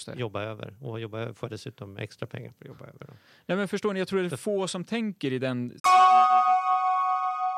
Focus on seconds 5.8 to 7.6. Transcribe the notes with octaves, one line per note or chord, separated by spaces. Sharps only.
F#5 C#6 D#6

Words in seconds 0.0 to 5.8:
jobba över. Och jobba över får jag dessutom extra pengar för att jobba över. Nej, men förstår ni, jag tror det är få som tänker i den...